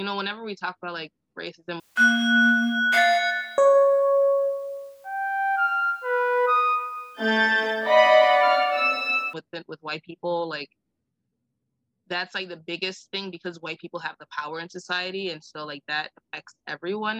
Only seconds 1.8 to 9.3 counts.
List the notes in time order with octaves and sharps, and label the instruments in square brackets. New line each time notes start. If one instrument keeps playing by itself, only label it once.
[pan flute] A#3 [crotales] F#6
[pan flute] F5 [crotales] A6 C#7
[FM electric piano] C#5
[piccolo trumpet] G5
F6
B4
D#6
[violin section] A3 G6 A6
[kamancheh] D5 F#5 [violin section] D#5 B5
[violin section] F6
E6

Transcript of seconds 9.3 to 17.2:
with with white people, like that's like the biggest thing because white people have the power in society and so like that affects everyone